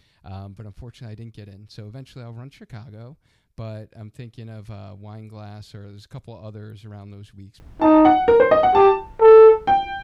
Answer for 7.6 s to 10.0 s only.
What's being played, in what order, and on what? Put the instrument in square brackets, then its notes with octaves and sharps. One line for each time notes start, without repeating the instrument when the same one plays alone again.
[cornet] D#4 [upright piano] A5
[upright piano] F#5
A#4
C5
D#5
F#5
[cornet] G4 [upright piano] A5
[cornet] A4
[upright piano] G5